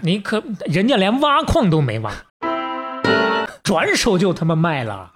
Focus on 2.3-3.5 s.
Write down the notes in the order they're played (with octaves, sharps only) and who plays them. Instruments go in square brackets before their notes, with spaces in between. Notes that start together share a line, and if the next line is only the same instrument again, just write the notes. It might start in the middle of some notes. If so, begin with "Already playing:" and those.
[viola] C4 [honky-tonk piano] E4
[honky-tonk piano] G3 [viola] A3 C#4 [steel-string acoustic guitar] A#4 [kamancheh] A5 F#6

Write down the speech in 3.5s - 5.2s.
转手就他妈卖了。